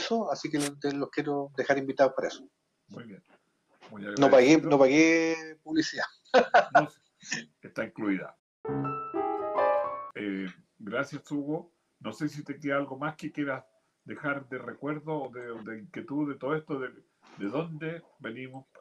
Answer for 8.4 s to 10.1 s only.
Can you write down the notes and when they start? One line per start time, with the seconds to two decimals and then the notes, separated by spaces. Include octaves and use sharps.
8.65 C#2 A4
8.84 E6
9.14 E4 G4 G#4
9.38 G#4 D#5
9.55 C5 D5 G#5 B5 C6
9.84 C#6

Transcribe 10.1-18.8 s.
Eh, gracias, Hugo. No sé si te queda algo más que quieras dejar de recuerdo o de, de inquietud de todo esto, de, de dónde venimos,